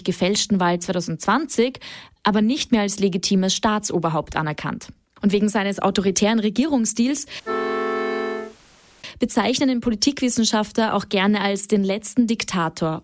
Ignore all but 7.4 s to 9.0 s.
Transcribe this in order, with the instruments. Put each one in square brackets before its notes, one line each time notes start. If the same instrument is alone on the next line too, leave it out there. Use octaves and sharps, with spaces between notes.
[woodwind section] A3 C4 F#4 G#4 A4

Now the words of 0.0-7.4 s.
gefälschten Wahl 2020 aber nicht mehr als legitimes Staatsoberhaupt anerkannt. Und wegen seines autoritären Regierungsstils